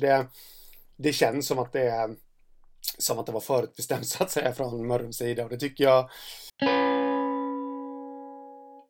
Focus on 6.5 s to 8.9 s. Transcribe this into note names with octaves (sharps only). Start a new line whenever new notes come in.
C#4 B4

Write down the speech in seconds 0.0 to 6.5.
Det, det känns som att det är som att det var förutbestämt så att säga från Mörrums sida och det tycker jag